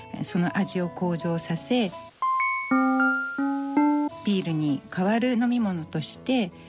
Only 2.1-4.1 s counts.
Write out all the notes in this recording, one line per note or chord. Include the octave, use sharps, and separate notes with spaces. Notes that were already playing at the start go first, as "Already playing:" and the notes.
C6
C#7
C4
F6
C#4
D4